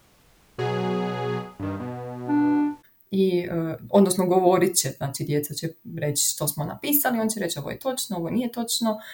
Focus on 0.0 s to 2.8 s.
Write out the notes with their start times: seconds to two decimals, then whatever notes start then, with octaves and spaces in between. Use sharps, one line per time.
0.58 B2 F#3 G#4
1.60 G2 D#3
1.80 B2
2.29 D4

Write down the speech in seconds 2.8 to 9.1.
i, e, odnosno govorit će, znači djeca će reći što smo napisali, on će reći ovo je točno, ovo nije točno,